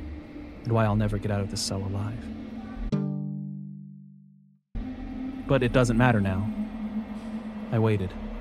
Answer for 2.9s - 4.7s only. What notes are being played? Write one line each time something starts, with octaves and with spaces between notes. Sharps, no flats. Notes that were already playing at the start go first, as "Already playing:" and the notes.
D3 G3